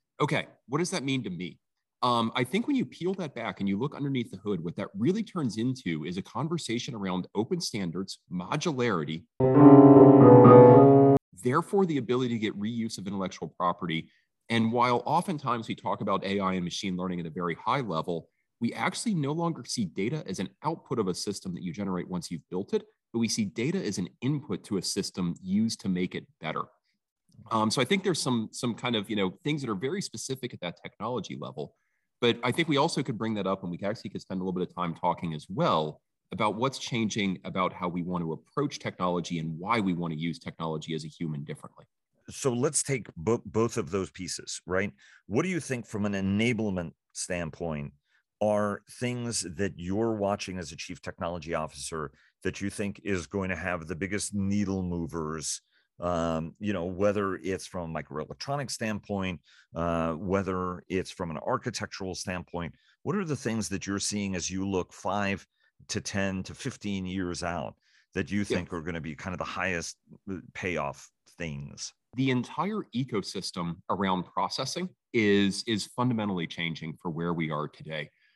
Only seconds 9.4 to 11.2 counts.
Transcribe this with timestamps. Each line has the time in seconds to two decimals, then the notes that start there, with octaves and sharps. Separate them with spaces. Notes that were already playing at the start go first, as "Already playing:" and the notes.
Already playing: C3
9.54 D3
9.60 C#3
9.96 C3
10.20 B2
10.44 B2
10.69 C#3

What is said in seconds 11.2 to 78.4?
therefore the ability to get reuse of intellectual property. And while oftentimes we talk about AI and machine learning at a very high level, we actually no longer see data as an output of a system that you generate once you've built it, but we see data as an input to a system used to make it better. Um, so I think there's some some kind of you know things that are very specific at that technology level but I think we also could bring that up and we actually could spend a little bit of time talking as well about what's changing about how we want to approach technology and why we want to use technology as a human differently. So let's take bo- both of those pieces, right? What do you think from an enablement standpoint are things that you're watching as a chief technology officer that you think is going to have the biggest needle movers um, you know, whether it's from a microelectronic standpoint, uh, whether it's from an architectural standpoint, what are the things that you're seeing as you look five to 10 to 15 years out that you think yeah. are going to be kind of the highest uh, payoff things? The entire ecosystem around processing is is fundamentally changing for where we are today.